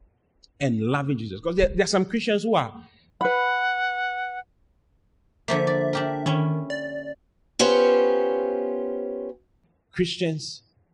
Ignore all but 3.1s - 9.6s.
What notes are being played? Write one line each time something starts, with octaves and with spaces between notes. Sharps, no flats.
B4 F#5 B5
D3 F3 A#3 E5
D5
D4 G4 A#4
D#3 C#4 E4
D5
B3 C#4 F4 G4 C5